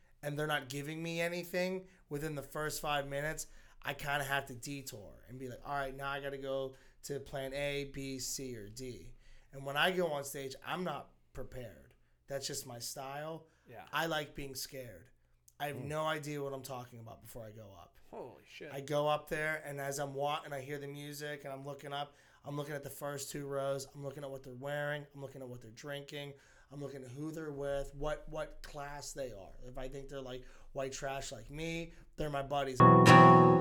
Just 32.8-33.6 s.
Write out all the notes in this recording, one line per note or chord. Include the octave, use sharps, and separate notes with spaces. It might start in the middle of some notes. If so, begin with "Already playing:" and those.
Already playing: E2 B2 F#3 C4 F#4
E2 B2 F#3 C4 F#4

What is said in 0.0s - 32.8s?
and they're not giving me anything within the first five minutes, I kind of have to detour and be like, all right, now I got to go to plan A, B, C, or D. And when I go on stage, I'm not prepared. That's just my style. Yeah. I like being scared. I have hmm. no idea what I'm talking about before I go up. Holy shit. I go up there, and as I'm walking, I hear the music, and I'm looking up. I'm looking at the first two rows. I'm looking at what they're wearing. I'm looking at what they're drinking. I'm looking at who they're with, what what class they are. If I think they're like white trash like me, they're my buddies.